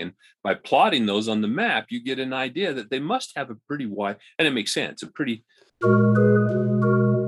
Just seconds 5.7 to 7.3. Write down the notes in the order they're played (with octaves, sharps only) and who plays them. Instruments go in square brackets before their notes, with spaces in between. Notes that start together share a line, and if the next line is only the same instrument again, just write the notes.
[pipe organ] A#2 G#3 F#4 A#4
G#4 B4
B2 G#3
F#4 A#4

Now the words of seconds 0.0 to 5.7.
And by plotting those on the map you get an idea that they must have a pretty wide and it makes sense a pretty